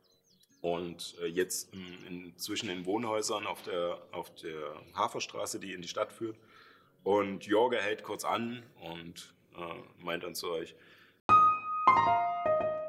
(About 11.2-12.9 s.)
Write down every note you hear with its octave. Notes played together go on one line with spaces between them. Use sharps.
D#6
C6
A#5
F5
D#5
D#5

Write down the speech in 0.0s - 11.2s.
Und äh, jetzt in, in, zwischen den Wohnhäusern auf der, auf der Haferstraße, die in die Stadt führt. Und Jorge hält kurz an und äh, meint dann zu euch,